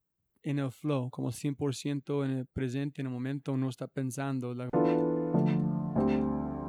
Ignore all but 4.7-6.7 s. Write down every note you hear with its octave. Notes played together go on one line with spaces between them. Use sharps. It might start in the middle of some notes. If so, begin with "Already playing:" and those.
E3 B3 D4 F4 A4
D3 F3 A3
D2 D3 G3 C4